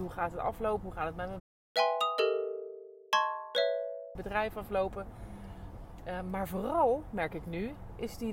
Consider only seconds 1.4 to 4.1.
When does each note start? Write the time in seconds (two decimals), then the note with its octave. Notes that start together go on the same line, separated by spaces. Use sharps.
1.76 B4 E5 G5 G#5 C6
2.01 D#6 F7
2.18 G4 A4 A#4 D#5
3.13 D#5 A5 C6 C#6 G#6
3.55 B4 C#5 E5